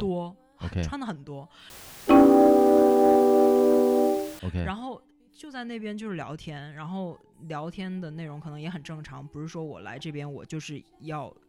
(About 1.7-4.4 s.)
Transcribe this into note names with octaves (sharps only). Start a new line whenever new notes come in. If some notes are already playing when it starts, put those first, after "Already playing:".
B3 C#4 D#4 E4 G4 D5 G5